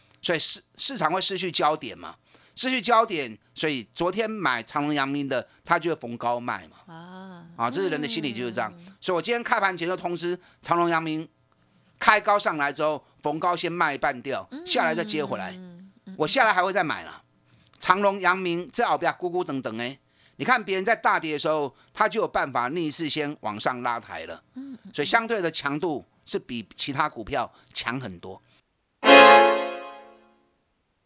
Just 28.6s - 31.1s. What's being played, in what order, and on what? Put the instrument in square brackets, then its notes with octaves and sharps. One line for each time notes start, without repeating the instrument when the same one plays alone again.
[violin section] A3 C#4 F4 G#4 C5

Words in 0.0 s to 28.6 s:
所以市市场会失去焦点嘛，失去焦点，所以昨天买长隆、阳明的，他就会逢高卖嘛。啊啊，这是人的心理就是这样。所以我今天开盘前就通知长隆、阳明开高上来之后，逢高先卖半掉，下来再接回来。我下来还会再买啦。长隆、阳明这后边咕咕等等哎，你看别人在大跌的时候，他就有办法逆势先往上拉抬了。嗯，所以相对的强度是比其他股票强很多。